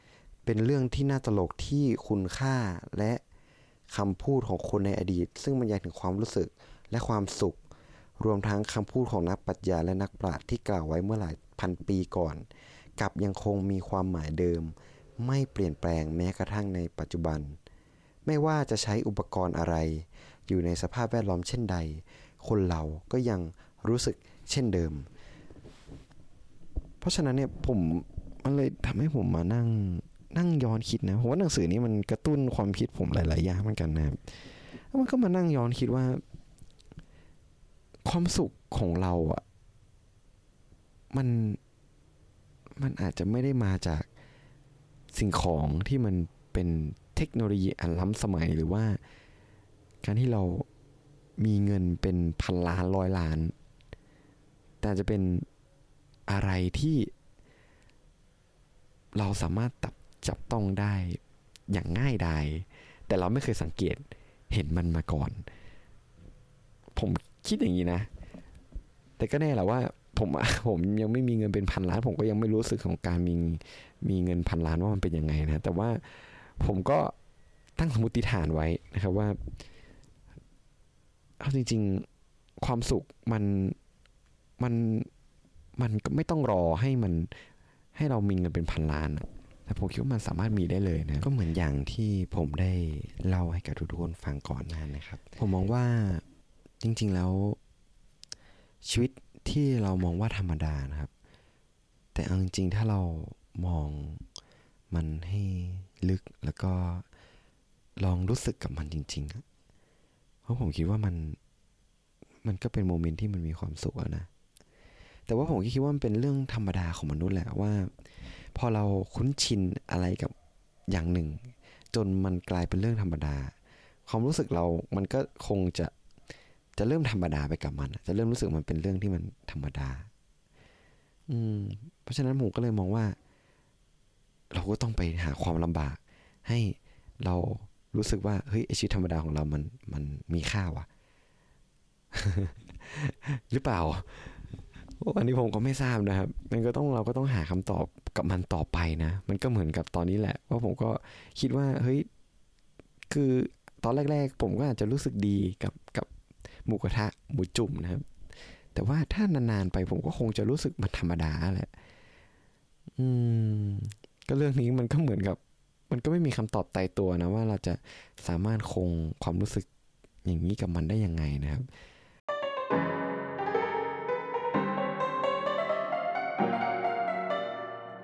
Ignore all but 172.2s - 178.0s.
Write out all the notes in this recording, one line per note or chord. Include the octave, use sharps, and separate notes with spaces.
D5
C#5
C5
F#2 C#3 E3 G#3 B4
G4
G#4
A4
A#4
B4
A#4
B4
D#2 D3 G3 C4 C5
C#5
C5
C#5
D5
E5
D#5
F5
F#5
A#2 F#3 A#3 G5
F5
F#5
F5
E5
D5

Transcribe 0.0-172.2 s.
เป็นเรื่องที่น่าตลกที่คุณค่าและคำพูดของคนในอดีต ซึ่งบรรยายถึงความรู้สึกและความสุขรวมทั้งคำพูดของนักปรัชญาและนักปราชญ์ที่กล่าวไว้เมื่อหลายพันปีก่อนกับยังคงมีความหมายเดิมไม่เปลี่ยนแปลงแม้กระทั่งในปัจจุบันไม่ว่าจะใช้อุปกรณ์อะไรอยู่ในสภาพแวดล้อมเช่นใดคนเราก็ยังรู้สึกเช่นเดิมเพราะฉะนั้นเนี่ยผมมันเลยทำให้ผมมานั่งนั่งย้อนคิดนะผมว่าหนังสือนี้มันกระตุ้นความคิดผมหลาย ๆ อย่างเหมือนกันนะครับแล้วมันก็มานั่งย้อนคิดว่าความสุขของเราอะ่ะมันมันอาจจะไม่ได้มาจากสิ่งของที่มันเป็นเทคโนโลยีอันล้ำสมัยหรือว่าการที่เรามีเงินเป็นพันล้านร้อยล้านแต่จจะเป็นอะไรที่เราสามารถตับจับต้องได้อย่างง่ายดายแต่เราไม่เคยสังเกตเห็นมันมาก่อนผมคิดอย่างนี้นะแต่ก็แน่แหละว่าผมผมยังไม่มีเงินเป็นพันล้าน ผมก็ยังไม่รู้สึกของการมีมีเงินพันล้านว่ามันเป็นยังไงนะแต่ว่าผมก็ตั้งสมมติฐานไว้นะครับว่าเอาจริงๆความสุขมันมันมันไม่ต้องรอให้มันให้เรามีเงินเป็นพันล้านแต่ผมคิดว่ามันสามารถมีได้เลยนะ ก็เหมือนอย่างที่ผมได้เล่าให้กับทุกๆคนฟังก่อนหน้านะครับ ผมมองว่าจริงๆแล้วชีวิตที่เรามองว่าธรรมดานะครับแต่เอาจริงๆถ้าเรามองมันให้ลึกแล้วก็ลองรู้สึกกับมันจริงๆเพราะผมคิดว่ามันมันก็เป็นโมเมนต์ที่มันมีความสุขนะแต่ว่าผมก็คิดว่ามันเป็นเรื่องธรรมดาของมนุษย์แหละว่าพอเราคุ้นชินอะไรกับอย่างหนึ่งจนมันกลายเป็นเรื่องธรรมดาความรู้สึกเรามันก็คงจะจะเริ่มธรรมดาไปกับมัน จะเริ่มรู้สึกมันเป็นเรื่องที่มันธรรมดาอืมเพราะฉะนั้นผมก็เลยมองว่าเราก็ต้องไปหาความลำบากให้เรารู้สึกว่าเฮ้ยชีวิตธรรมดาของเรามันมันมีค่าว่ะหรือเปล่าอันนี้ผมก็ไม่ทราบนะครับ มันก็ต้องเราก็ต้องหาคำตอบกับมันต่อไปนะ มันก็เหมือนกับตอนนี้แหละ ว่าผมก็คิดว่า เฮ้ยคือตอนแรก ๆ ผมก็อาจจะรู้สึกดีกับกับหมูกระทะหมูจุ่มนะครับแต่ว่าถ้านานๆไปผมก็คงจะรู้สึกมันธรรมดาแหละอืมก็เรื่องนี้มันก็เหมือนกับมันก็ไม่มีคำตอบตายตัวนะว่าเราจะสามารถคงความรู้สึกอย่างนี้กับมันได้ยังไงนะครับ